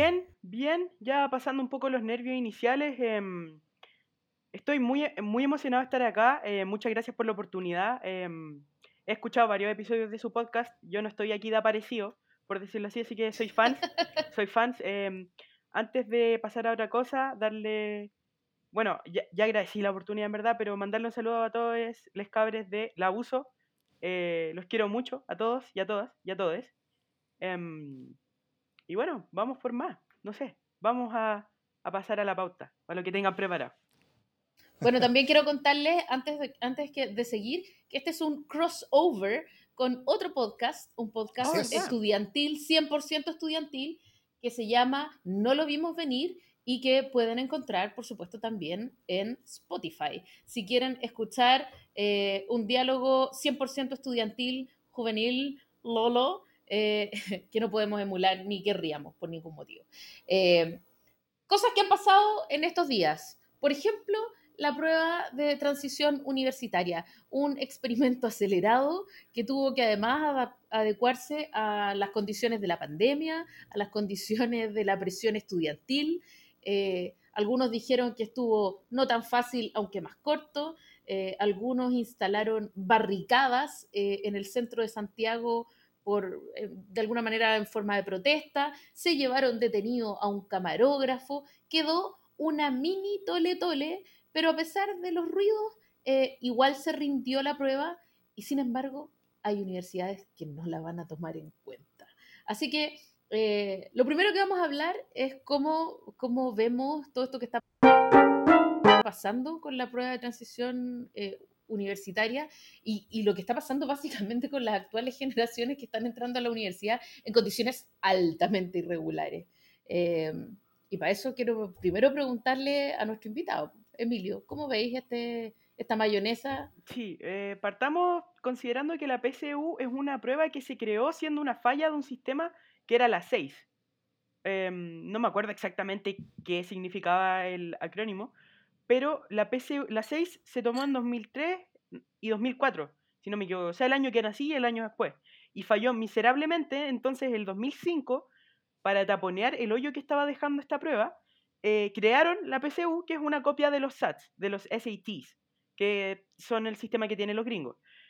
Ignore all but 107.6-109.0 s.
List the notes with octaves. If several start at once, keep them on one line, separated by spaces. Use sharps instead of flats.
C4 A#4 G5
C#4 G4 A4 A#4
D#4 E4 E5 F5
G#3 G#4 A4 C5 G5 B5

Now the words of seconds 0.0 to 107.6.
Bien, bien, ya pasando un poco los nervios iniciales. Eh Estoy muy, muy emocionado de estar acá. Eh, muchas gracias por la oportunidad. Em, he escuchado varios episodios de su podcast. Yo no estoy aquí de aparecido, por decirlo así, así que soy fan. soy fan. Em, antes de pasar a otra cosa, darle. Bueno, ya, agradecí la oportunidad en verdad, pero mandarle un saludo a todos los cabres de La Abuso. Eh, los quiero mucho, a todos y a todas y a todos. Em, y bueno, vamos por más. No sé, vamos a, a pasar a la pauta, para lo que tengan preparado. Bueno, también quiero contarles, antes de, antes que, de seguir, que este es un crossover con otro podcast, un podcast estudiantil, 100% estudiantil, que se llama No lo vimos venir y que pueden encontrar, por supuesto, también en Spotify. Si quieren escuchar eh, un diálogo 100% estudiantil, juvenil, lolo, eh, que no podemos emular ni querríamos por ningún motivo. Eh, cosas que han pasado en estos días. Por ejemplo, la prueba de transición universitaria, un experimento acelerado que tuvo que además adecuarse a las condiciones de la pandemia, a las condiciones de la presión estudiantil. Eh, algunos dijeron que estuvo no tan fácil, aunque más corto. Eh, algunos instalaron barricadas eh, en el centro de Santiago por, de alguna manera en forma de protesta. Se llevaron detenido a un camarógrafo. Quedó una mini tole tole pero a pesar de los ruidos, eh, igual se rindió la prueba y sin embargo hay universidades que no la van a tomar en cuenta. Así que eh, lo primero que vamos a hablar es cómo, cómo, vemos todo esto que está